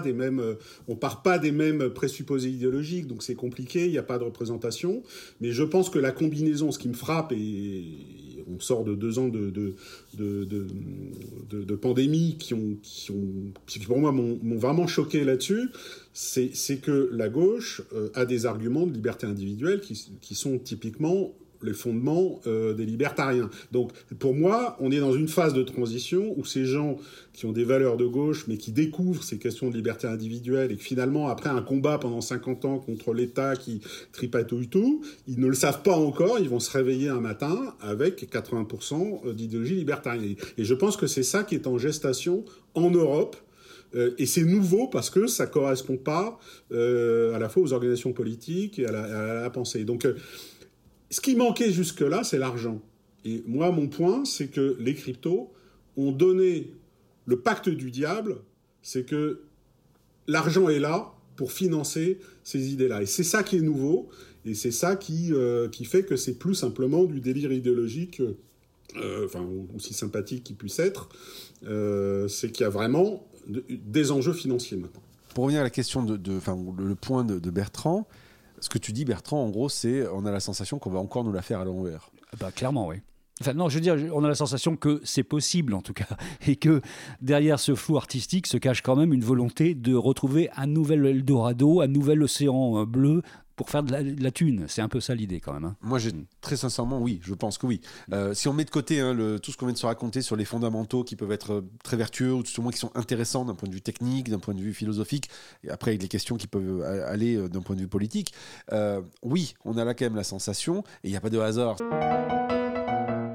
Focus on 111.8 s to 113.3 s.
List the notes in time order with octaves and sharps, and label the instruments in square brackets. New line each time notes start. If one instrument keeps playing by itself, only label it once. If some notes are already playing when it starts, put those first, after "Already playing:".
Already playing: [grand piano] A#3
D#3
F#5
B3 E5
B3 F#5
B3 E5
B3
E5
A#2 F#5
A#2 E5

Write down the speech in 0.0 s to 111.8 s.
des mêmes, on part pas des mêmes présupposés idéologiques, donc c'est compliqué, il n'y a pas de représentation. Mais je pense que la combinaison, ce qui me frappe, et on sort de deux ans de, pandémie qui ont, qui ont, pour moi m'ont vraiment choqué là-dessus, c'est que la gauche euh, a des arguments de liberté individuelle qui sont typiquement les fondements euh, des libertariens. Donc, pour moi, on est dans une phase de transition où ces gens qui ont des valeurs de gauche, mais qui découvrent ces questions de liberté individuelle et que finalement, après un combat pendant 50 ans contre l'État qui tripatouille tout, ils ne le savent pas encore, ils vont se réveiller un matin avec 80% d'idéologie libertarienne. Et je pense que c'est ça qui est en gestation en Europe Euh, et c'est nouveau parce que ça correspond pas euh, à la fois aux organisations politiques et à la, à la pensée. Donc, euh, ce qui manquait jusque-là, c'est l'argent. Et moi, mon point, c'est que les cryptos ont donné le pacte du diable, c'est que l'argent est là pour financer ces idées-là. Et c'est ça qui est nouveau, et c'est ça qui, euh, fait que c'est plus simplement du délire idéologique, euh, enfin, aussi sympathique qu'il puisse être, euh, c'est qu'il y a vraiment de- des enjeux financiers maintenant. Pour revenir à la question de, le, point de Bertrand, ce que tu dis, Bertrand, en gros, c'est on a la sensation qu'on va encore nous la faire à l'envers. Bah, clairement, oui. Enfin, non, je veux dire, on a la sensation que c'est possible, en tout cas, et que derrière ce flou artistique se cache quand même une volonté de retrouver un nouvel Eldorado, un nouvel océan euh, bleu pour faire de la, de thune. C'est un peu ça l'idée, quand même. hein. Moi, très sincèrement, oui, je pense que oui. Euh, si on met de côté hein, le, tout ce qu'on vient de se raconter sur les fondamentaux qui peuvent être euh, très vertueux ou tout au moins qui sont intéressants d'un point de vue technique, d'un point de vue philosophique, et après avec les questions qui peuvent euh, aller d'un point de vue politique, oui, on a là quand même la sensation, et il n'y a pas de hasard